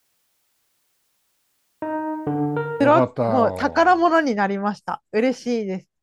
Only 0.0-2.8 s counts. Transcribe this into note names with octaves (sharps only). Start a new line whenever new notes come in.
D#4
D3
A#4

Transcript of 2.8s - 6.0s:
よかった もう宝物になりました。嬉しいです。